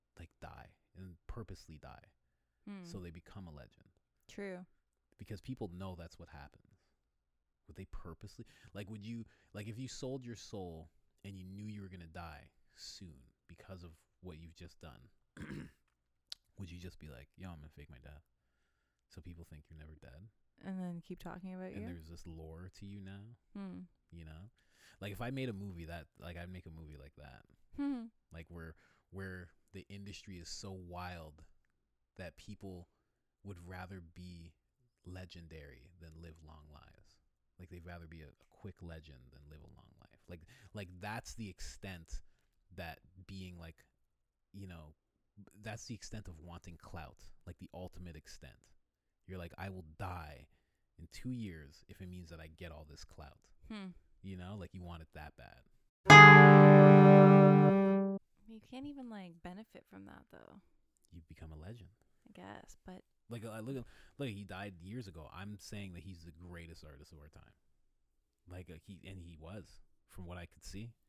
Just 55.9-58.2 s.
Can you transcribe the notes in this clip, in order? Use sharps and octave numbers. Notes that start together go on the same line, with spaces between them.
D3 G3 G#4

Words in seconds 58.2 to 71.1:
You can't even like benefit from that though. you become a legend I guess, but Like I look at look, he died years ago. I'm saying that he's the greatest artist of our time. Like uh, he and he was, from what I could see,